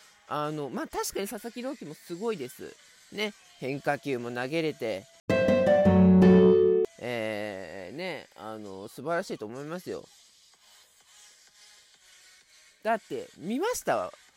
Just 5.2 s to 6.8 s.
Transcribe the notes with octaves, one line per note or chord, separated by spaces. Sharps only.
C5 E5
C5 E5
D5 F#5
F#2 F#3 A3
F#4 A4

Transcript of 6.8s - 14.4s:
えー、ね、あの、素晴らしいと思いますよ。だって、見ました？